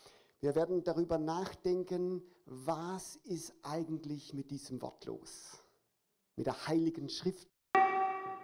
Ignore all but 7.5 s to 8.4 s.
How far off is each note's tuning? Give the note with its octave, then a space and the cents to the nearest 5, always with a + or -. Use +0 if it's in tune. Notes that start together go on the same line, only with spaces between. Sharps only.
G4 -40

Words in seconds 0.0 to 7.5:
Wir werden darüber nachdenken, was ist eigentlich mit diesem Wort los? Mit der Heiligen Schrift